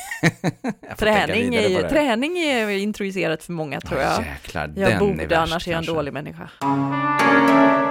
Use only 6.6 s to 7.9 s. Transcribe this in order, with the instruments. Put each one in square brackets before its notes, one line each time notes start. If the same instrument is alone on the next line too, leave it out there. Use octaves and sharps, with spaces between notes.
[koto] C#3
[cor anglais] D4
[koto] A#3 G#4 C#5 [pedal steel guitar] C#4 A#4 [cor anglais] D4
[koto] A3 E5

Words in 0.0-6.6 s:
Träning, är, det. träning är introducerat för många tror jag. Jäklar, Jag den är borde, värst, annars är jag en dålig människa.